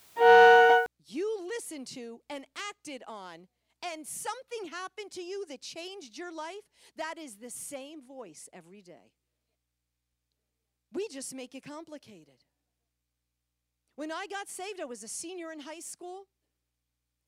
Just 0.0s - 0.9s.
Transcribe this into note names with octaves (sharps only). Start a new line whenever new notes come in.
A#4 F#5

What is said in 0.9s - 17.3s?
you listened to and acted on and something happened to you that changed your life, that is the same voice every day. We just make it complicated. When I got saved, I was a senior in high school.